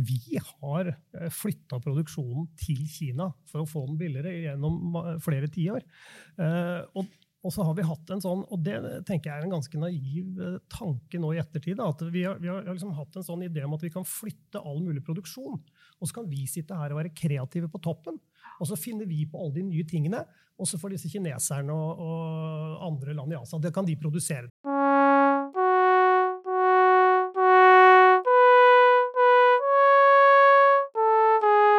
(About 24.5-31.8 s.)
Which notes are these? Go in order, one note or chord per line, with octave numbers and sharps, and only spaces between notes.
C#4
F#4
F#4
F#4
B4
B4
C#5
A4
G#4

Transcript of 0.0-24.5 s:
Vi har eh, flytta produksjonen til Kina for å få den billigere gjennom flere tiår. Eh, og og så har vi hatt en sånn, og det tenker jeg er en ganske naiv eh, tanke nå i ettertid. at Vi har, vi har liksom hatt en sånn idé om at vi kan flytte all mulig produksjon. Og så kan vi sitte her og være kreative på toppen. Og så finner vi på alle de nye tingene. Og så får disse kineserne og, og andre land i Asia det kan de produsere